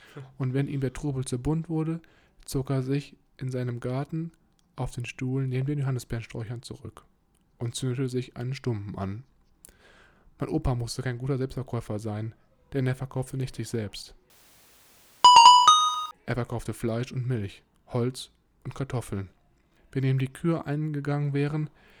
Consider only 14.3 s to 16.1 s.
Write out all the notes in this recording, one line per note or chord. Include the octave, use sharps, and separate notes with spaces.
B5
A#5
B5
D#6